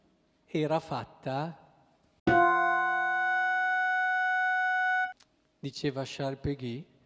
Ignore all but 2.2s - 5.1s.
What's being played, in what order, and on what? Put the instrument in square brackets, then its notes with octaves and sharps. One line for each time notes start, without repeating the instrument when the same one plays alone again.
[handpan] F4 [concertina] F#5